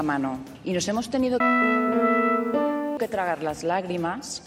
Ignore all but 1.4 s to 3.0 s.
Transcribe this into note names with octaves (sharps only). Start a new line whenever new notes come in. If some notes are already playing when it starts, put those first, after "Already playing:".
Already playing: B3 E5
A3
A3
A#3 E5
D4 D5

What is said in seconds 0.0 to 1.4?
mano y nos hemos tenido